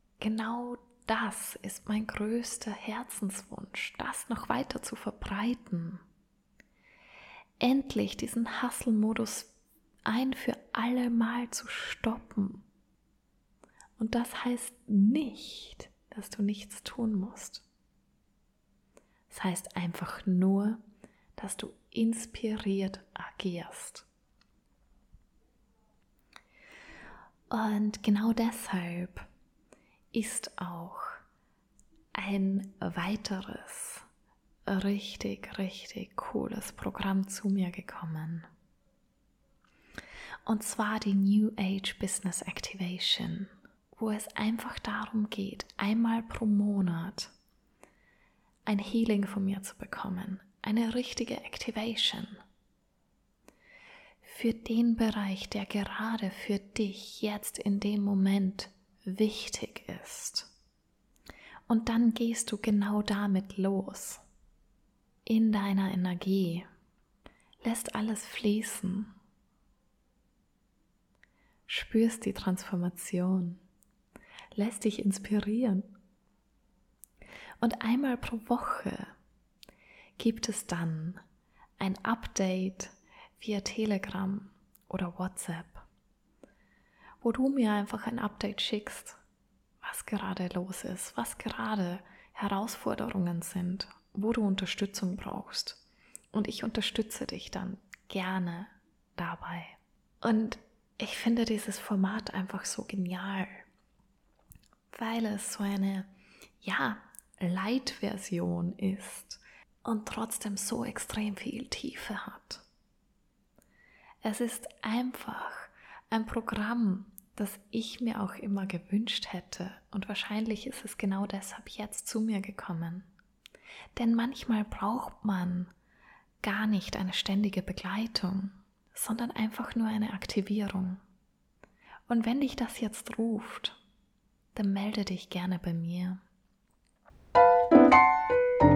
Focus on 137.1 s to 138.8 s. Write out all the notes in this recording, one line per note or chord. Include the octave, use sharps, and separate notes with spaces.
B4 F5 A5 B5
B3 C4 D4 E4
F#5 A5 C6 C7 C#7
B4
F1 D4 A#5